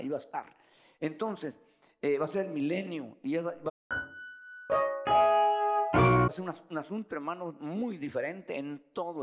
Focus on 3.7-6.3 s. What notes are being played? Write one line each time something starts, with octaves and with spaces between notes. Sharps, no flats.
F#6
C#5 D#5
G#4 E5 G#5
B1 D#4 F4 A#4 F#5 C#6 D6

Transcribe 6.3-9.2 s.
a ser un asunto, hermano, muy diferente en todo